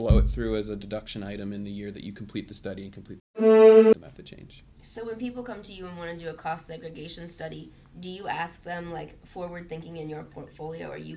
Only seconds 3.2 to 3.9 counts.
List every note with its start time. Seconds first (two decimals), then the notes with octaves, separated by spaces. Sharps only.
3.40 A3